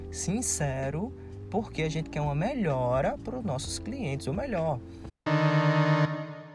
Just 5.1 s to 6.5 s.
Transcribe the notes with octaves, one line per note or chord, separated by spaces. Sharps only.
D3 D#3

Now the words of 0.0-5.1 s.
sincero porque a gente quer uma melhora para os nossos clientes, ou melhor,